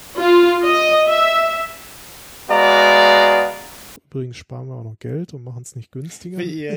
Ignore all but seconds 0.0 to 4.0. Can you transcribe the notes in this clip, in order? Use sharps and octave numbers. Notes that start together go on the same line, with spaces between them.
F4
D#5
E5
G#3 B3 F#4 D5 F5 A#5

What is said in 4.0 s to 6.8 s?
übrigens sparen wir auch noch Geld und machen es nicht günstiger. Ja,